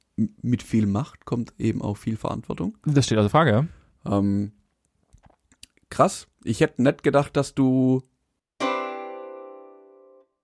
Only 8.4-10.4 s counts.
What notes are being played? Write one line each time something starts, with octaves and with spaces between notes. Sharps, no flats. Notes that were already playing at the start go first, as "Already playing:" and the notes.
C4 D4 E4 G4 B4 C5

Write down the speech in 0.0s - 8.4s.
mit viel Macht kommt eben auch viel Verantwortung. Das steht außer Frage, ja. Ähm, krass. Ich hätte nicht gedacht, dass du